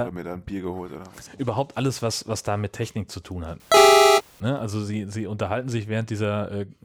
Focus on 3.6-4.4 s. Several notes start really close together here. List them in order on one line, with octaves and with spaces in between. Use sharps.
E5 G#4 G4